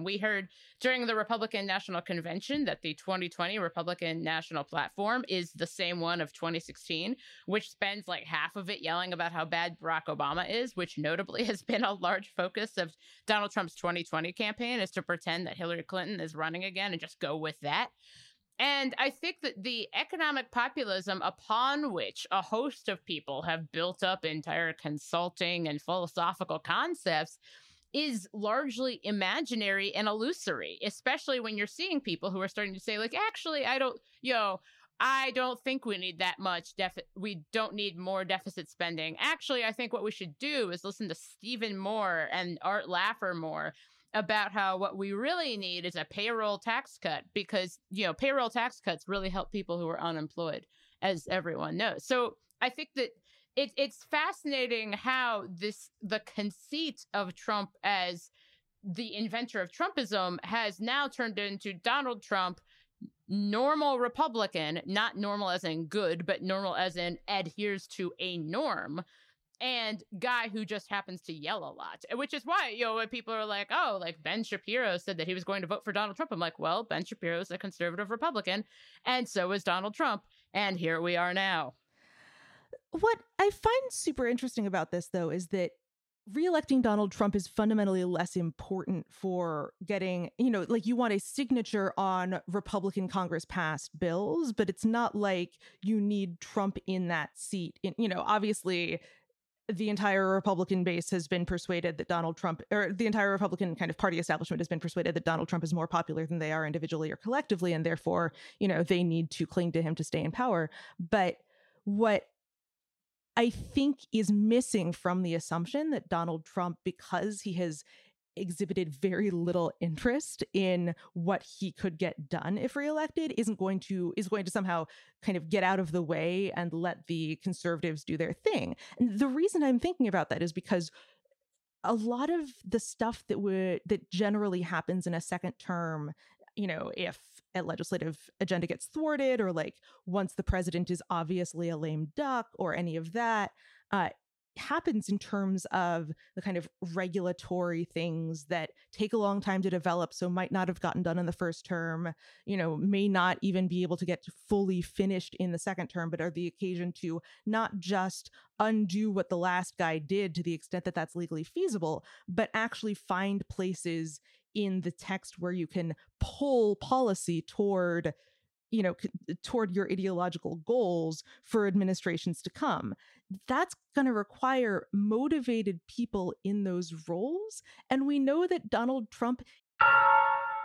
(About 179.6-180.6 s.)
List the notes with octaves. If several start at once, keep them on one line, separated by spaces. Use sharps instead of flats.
C#5 A5 A#5 E6 F6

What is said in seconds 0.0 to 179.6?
We heard during the Republican National Convention that the 2020 Republican National Platform is the same one of 2016, which spends like half of it yelling about how bad Barack Obama is, which notably has been a large focus of Donald Trump's 2020 campaign is to pretend that Hillary Clinton is running again and just go with that. And I think that the economic populism upon which a host of people have built up entire consulting and philosophical concepts is largely imaginary and illusory, especially when you're seeing people who are starting to say, like, actually, I don't, you know, I don't think we need that much deficit. We don't need more deficit spending. Actually, I think what we should do is listen to Stephen Moore and Art Laffer more about how what we really need is a payroll tax cut because, you know, payroll tax cuts really help people who are unemployed, as everyone knows. So I think that it, it's fascinating how this, the conceit of Trump as the inventor of Trumpism has now turned into Donald Trump normal Republican, not normal as in good, but normal as in adheres to a norm and guy who just happens to yell a lot, which is why, you know, when people are like, oh, like Ben Shapiro said that he was going to vote for Donald Trump. I'm like, well, Ben Shapiro is a conservative Republican, and so is Donald Trump. And here we are now. What I find super interesting about this, though, is that reelecting Donald Trump is fundamentally less important for getting, you know, like you want a signature on Republican Congress passed bills, but it's not like you need Trump in that seat. In, you know, obviously the entire Republican base has been persuaded that Donald Trump, or the entire Republican kind of party establishment has been persuaded that Donald Trump is more popular than they are individually or collectively, and therefore, you know, they need to cling to him to stay in power. But what I think is missing from the assumption that Donald Trump, because he has exhibited very little interest in what he could get done if reelected isn't going to is going to somehow kind of get out of the way and let the conservatives do their thing. And the reason I'm thinking about that is because a lot of the stuff that would that generally happens in a second term you know if a legislative agenda gets thwarted or like once the president is obviously a lame duck or any of that uh, happens in terms of the kind of regulatory things that take a long time to develop so might not have gotten done in the first term you know may not even be able to get fully finished in the second term but are the occasion to not just undo what the last guy did to the extent that that's legally feasible but actually find places in the text where you can pull policy toward you know toward your ideological goals for administrations to come. That's going to require motivated people in those roles. And we know that Donald Trump